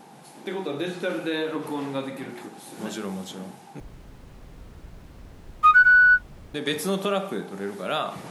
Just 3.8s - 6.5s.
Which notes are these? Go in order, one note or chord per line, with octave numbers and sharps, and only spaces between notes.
D#6
F#6
F#6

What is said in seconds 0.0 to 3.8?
ってことはデジタルで録音ができるってことですよもねちろんもちろん。